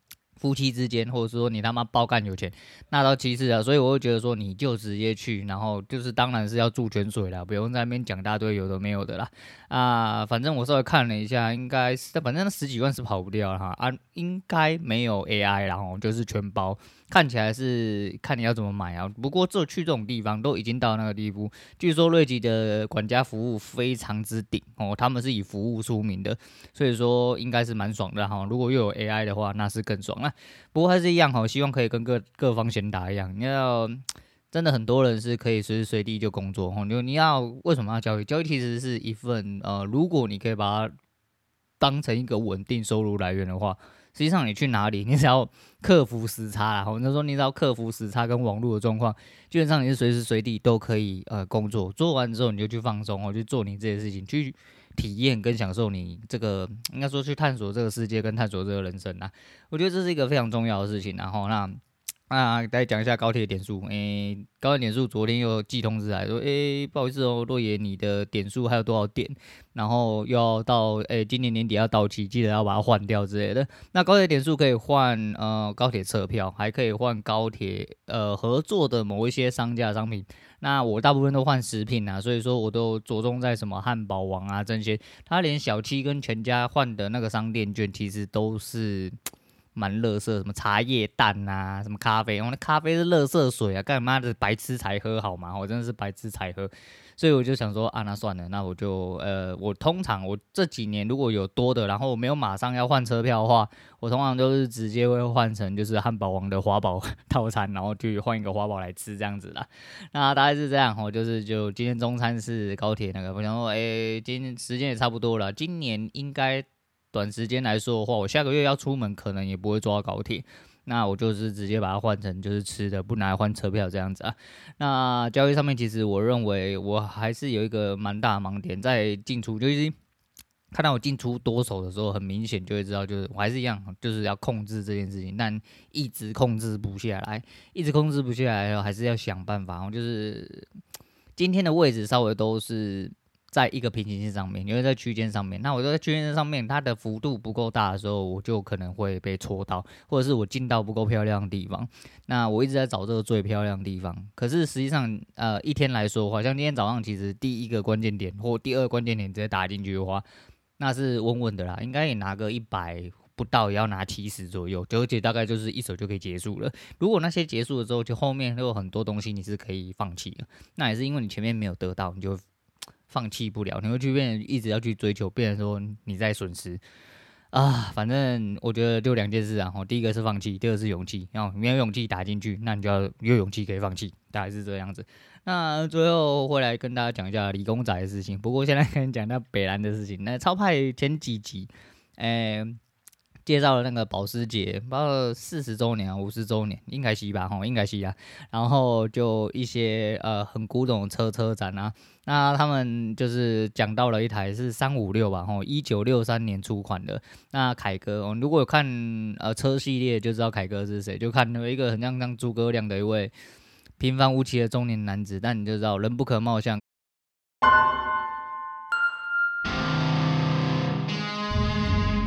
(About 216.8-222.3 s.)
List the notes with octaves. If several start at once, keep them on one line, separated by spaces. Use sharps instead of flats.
A5 C6 F#6
F6
G2 C3 D#3
G#3
D#2 A#2
F#1 F#2